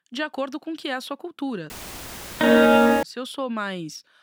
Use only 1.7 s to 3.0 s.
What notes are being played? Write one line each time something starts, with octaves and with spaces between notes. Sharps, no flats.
A#3 C#4 D#4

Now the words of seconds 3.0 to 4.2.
Se eu sou mais